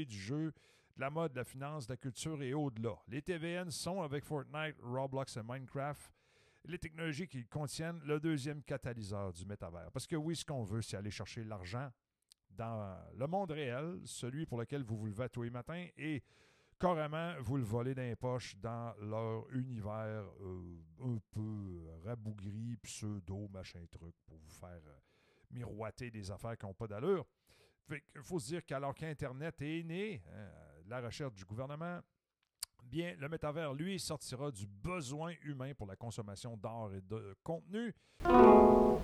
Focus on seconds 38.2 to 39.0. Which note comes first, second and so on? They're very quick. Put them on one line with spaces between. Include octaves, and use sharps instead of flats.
F4 B3 F#4 A3 G#3